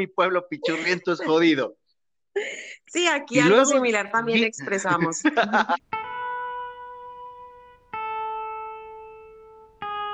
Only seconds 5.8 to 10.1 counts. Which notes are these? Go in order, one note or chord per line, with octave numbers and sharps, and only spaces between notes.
A4
B4
A4
G#4